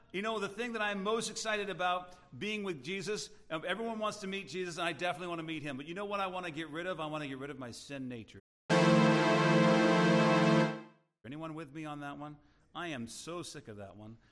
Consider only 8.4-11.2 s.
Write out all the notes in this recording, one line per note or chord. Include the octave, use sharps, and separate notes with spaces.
D#3 F3 A3 E4 C5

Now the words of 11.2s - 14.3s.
Anyone with me on that one? I am so sick of that one.